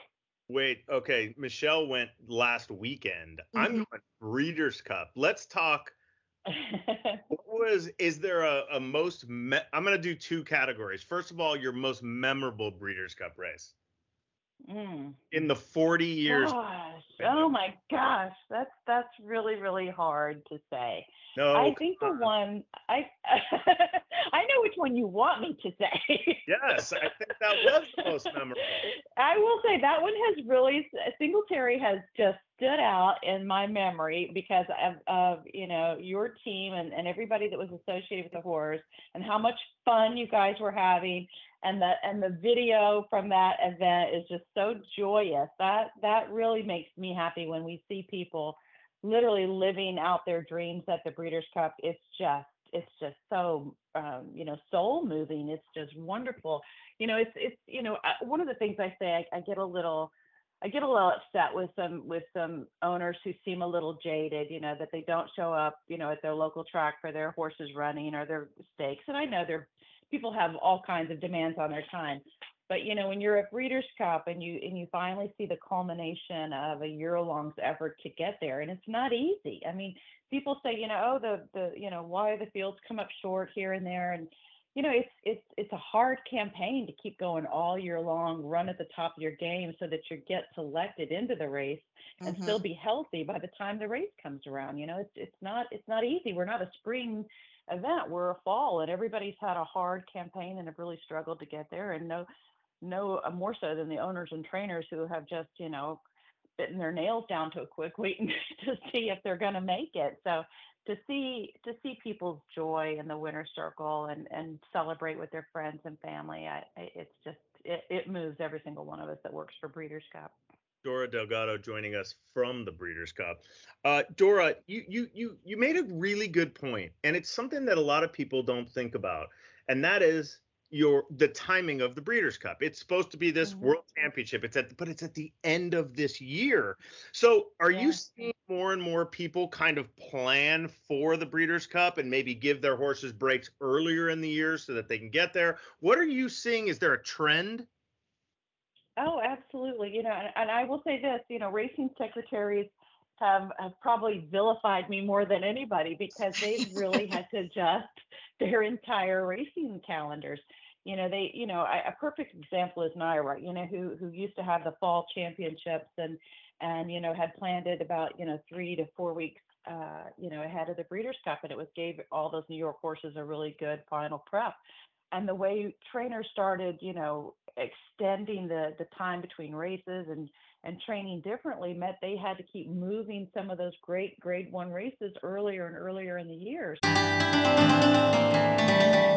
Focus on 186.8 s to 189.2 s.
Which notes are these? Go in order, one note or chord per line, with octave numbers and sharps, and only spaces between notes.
G2 E3 G4
G4
E4
D4
C4
A2 E3 D4
C4
D4
C4
A#3
E2 E3
A3
G3
A3
G3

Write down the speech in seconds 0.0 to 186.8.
Wait, okay. Michelle went last weekend. Mm-hmm. I'm going Breeders' Cup. Let's talk. What was? Is there a, a most? Me- I'm going to do two categories. First of all, your most memorable Breeders' Cup race. Mm. In the 40 years. Gosh. Oh my gosh, that's that's really really hard to say. No, I think the one I I know which one you want me to say. yes, I think that was the most memorable. I will say that one has really Singletary has just stood out in my memory because of, of you know your team and, and everybody that was associated with the horse and how much fun you guys were having and the and the video from that event is just so joyous. That that really makes me happy when we see people literally living out their dreams at the Breeders' Cup. It's just it's just so um, you know soul moving. It's just wonderful. You know, it's it's you know one of the things I say I, I get a little I get a little upset with some with some owners who seem a little jaded, you know, that they don't show up, you know, at their local track for their horses running or their stakes. And I know they're people have all kinds of demands on their time. But you know, when you're at Breeders' Cup and you and you finally see the culmination of a year-long effort to get there, and it's not easy. I mean, people say, you know, oh, the the you know, why the fields come up short here and there, and you know, it's it's it's a hard campaign to keep going all year long, run at the top of your game so that you get selected into the race and mm-hmm. still be healthy by the time the race comes around. You know, it's it's not it's not easy. We're not a spring event. We're a fall, and everybody's had a hard campaign and have really struggled to get there. And no, no uh, more so than the owners and trainers who have just, you know, bitten their nails down to a quick waiting to see if they're going to make it. So to see to see people's joy in the winner's circle and and celebrate with their friends and family, I, it's just it, it moves every single one of us that works for Breeders' Cup. Dora Delgado joining us from the Breeders' Cup. Uh, Dora, you, you you you made a really good point, and it's something that a lot of people don't think about, and that is your the timing of the Breeders' Cup. It's supposed to be this mm-hmm. World Championship. It's at but it's at the end of this year. So are yeah. you seeing more and more people kind of plan for the Breeders' Cup and maybe give their horses breaks earlier in the year so that they can get there? What are you seeing? Is there a trend? Oh, absolutely. You know, and, and I will say this, you know, racing secretaries have, have probably vilified me more than anybody because they've really had to adjust their entire racing calendars. You know, they, you know, a perfect example is NYRA, you know, who who used to have the fall championships and and you know had planned it about you know three to four weeks uh, you know ahead of the Breeders' Cup, and it was gave all those New York horses a really good final prep and the way trainers started, you know, extending the the time between races and and training differently meant they had to keep moving some of those great grade one races earlier and earlier in the year.